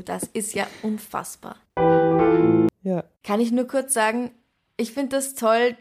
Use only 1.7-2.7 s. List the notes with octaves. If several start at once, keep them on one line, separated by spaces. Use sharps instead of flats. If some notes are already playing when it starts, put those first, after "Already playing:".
E3 G4 B4
E3
G4
E3 F4 A4
A2